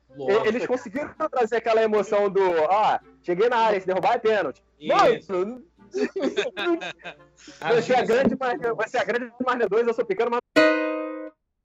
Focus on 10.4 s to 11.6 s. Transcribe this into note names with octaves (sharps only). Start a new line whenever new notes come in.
D#4 B4 C5 D#5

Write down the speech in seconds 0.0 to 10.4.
E- Eles conseguiram trazer aquela emoção do, ah, cheguei na área, se derrubar é pênalti. Isso. Mano, você é grande, mas você é grande, mas não é dois, eu sou pequeno, mas